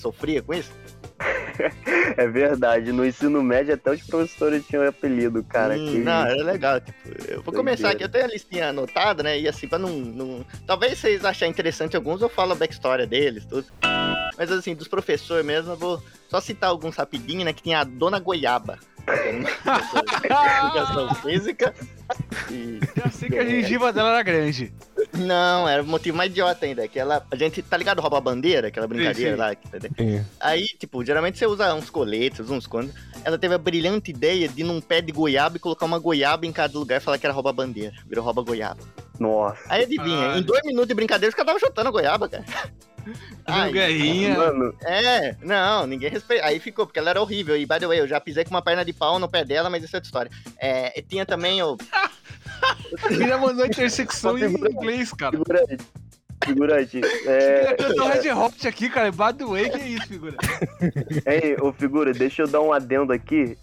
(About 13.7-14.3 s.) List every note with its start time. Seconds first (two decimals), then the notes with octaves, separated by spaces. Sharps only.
13.83 D3 G3 B3 E4 E5 F#5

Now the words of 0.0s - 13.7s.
Sofria com isso. É verdade, no ensino médio até os professores tinham apelido, cara. Hum, que não, era legal. Tipo, eu vou começar aqui, eu tenho a listinha anotada, né? E assim, pra não, não. Talvez vocês acharem interessante alguns, eu falo a backstory deles, tudo.